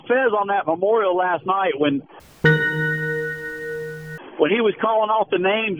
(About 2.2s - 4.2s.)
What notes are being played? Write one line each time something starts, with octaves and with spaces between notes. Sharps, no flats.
D#3 A#4 F#6 A#6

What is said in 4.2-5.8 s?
when he was calling off the names